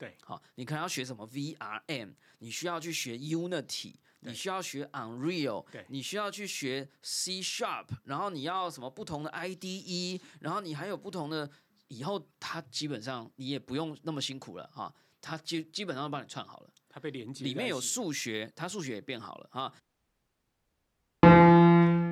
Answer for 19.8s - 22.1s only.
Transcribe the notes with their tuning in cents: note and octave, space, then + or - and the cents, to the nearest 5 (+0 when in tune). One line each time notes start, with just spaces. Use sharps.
F3 -40